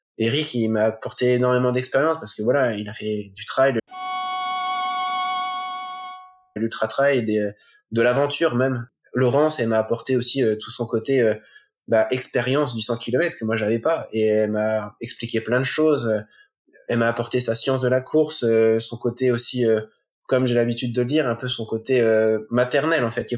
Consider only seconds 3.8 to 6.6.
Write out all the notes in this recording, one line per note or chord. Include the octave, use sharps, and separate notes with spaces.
F#5 C#6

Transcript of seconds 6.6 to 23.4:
l'ultra trail, de l'aventure même. Laurence, elle m'a apporté aussi euh, tout son côté euh, bah, expérience du 100 km que moi j'avais pas et elle m'a expliqué plein de choses. Elle m'a apporté sa science de la course, son côté aussi comme j'ai l'habitude de le dire, un peu son côté euh, maternel en fait qu'il